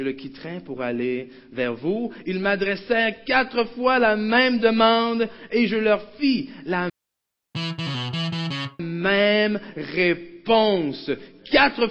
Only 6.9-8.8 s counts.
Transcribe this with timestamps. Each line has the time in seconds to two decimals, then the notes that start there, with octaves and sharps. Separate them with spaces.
7.56 E3
7.79 E3
7.87 C#3
7.94 B2
8.13 E3
8.32 E3
8.50 C#3